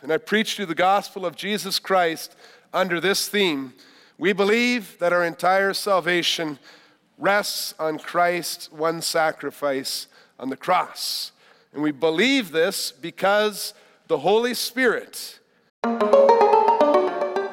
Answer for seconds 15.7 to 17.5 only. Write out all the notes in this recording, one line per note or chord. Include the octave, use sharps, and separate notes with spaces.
A#3
G#3
C#5
A#4
G#4
A4
A#5
D4
F#4
F3
D5
G4